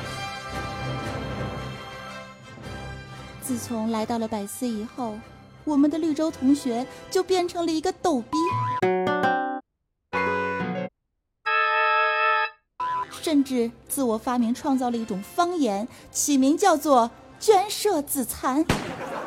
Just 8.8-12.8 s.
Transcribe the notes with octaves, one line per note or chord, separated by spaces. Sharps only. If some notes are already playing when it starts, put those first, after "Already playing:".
F#3
D4
C4
F#2 A#4 B4 F5 G#5 C#6 C7
G#4
B2 D3 F3 F#3 B3
C5 C#5
A4 D#5 A5 E6 G#6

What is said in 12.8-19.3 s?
甚至自我发明创造了一种方言，起名叫做“捐舍自残”。